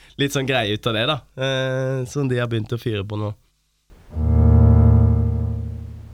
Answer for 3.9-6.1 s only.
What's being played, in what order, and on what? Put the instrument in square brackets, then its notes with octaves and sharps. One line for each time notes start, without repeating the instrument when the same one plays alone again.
[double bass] D#2 A2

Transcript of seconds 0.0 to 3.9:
litt sånn greie ut av det, da. eh, Som de har begynt å fyre på nå.